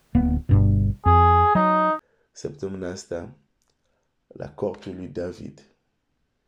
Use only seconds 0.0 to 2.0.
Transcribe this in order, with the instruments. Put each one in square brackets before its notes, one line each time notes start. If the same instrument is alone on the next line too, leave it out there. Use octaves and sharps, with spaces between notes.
[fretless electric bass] D1 A#3 B3
G1 G2 B2
[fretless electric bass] F2 [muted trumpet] G#4
[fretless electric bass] F#3 [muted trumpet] D#4